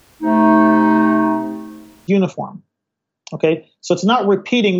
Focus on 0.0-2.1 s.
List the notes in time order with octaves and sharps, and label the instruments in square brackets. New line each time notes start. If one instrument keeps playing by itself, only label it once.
[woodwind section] C3 A3 D#4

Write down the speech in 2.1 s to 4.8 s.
uniform. Okay, so it's not repeating